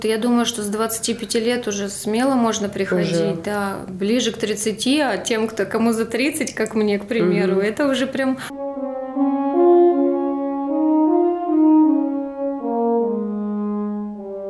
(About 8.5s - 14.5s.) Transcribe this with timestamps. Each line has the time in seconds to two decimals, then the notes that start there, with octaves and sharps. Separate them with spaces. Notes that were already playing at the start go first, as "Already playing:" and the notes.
Already playing: C#4
8.76 C4
9.15 C#4
9.53 F4
9.92 C#4
10.69 D#4
11.07 F4
11.46 D#4
11.84 C#4
12.61 A#3
13.00 G#3
14.14 G3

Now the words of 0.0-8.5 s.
я думаю, что с 25 лет уже смело можно приходить, уже. да, ближе к 30, а тем, кто кому за 30, как мне, к примеру, угу. это уже прям